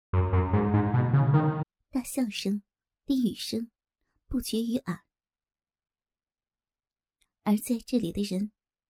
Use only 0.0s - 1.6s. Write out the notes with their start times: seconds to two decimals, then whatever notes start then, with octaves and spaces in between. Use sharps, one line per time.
0.13 F#2
0.33 F#2
0.53 G#2
0.74 G#2
0.94 B2
1.13 C#3
1.34 D#3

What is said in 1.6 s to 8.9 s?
大笑声、低语声不绝于耳，而在这里的人，